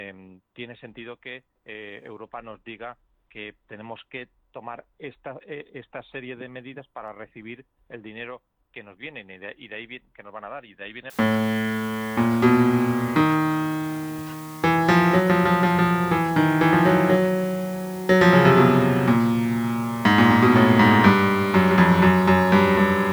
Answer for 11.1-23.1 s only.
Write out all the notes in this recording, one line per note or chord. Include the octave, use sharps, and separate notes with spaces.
A2
A#2
B2
D#3
E3
F3
F#3
F3
F3
F3
F3
E3
D#3
E3
F3
F#3
F#3
F#3
F3
C#3
C3
B2
A#2
G#2
A#2
A#2
B2
A2
G#2
G2
F#2
F#2
F2
F#2
F#2
G2
G2